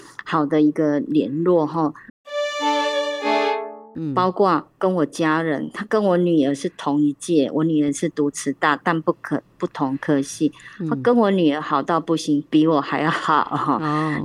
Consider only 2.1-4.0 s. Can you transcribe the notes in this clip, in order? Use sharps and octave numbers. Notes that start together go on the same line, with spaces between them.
D5
D4 A4
A3 D4 G#4